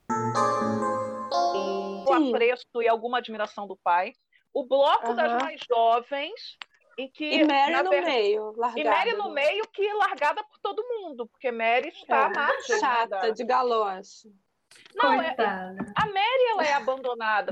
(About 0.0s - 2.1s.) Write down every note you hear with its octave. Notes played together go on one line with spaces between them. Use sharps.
A#2 A4
C#4 G#4 C5 D5
A2
C5
C#4 F4
G3